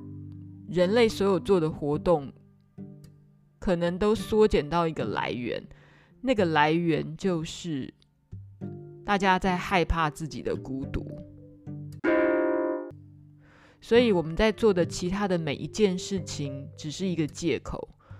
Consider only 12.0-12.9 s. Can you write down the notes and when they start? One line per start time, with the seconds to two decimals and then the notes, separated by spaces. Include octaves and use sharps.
12.04 D4 E4 F4 G4 C5 D#5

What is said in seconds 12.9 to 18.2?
所以我们在做的其他的每一件事情，只是一个借口。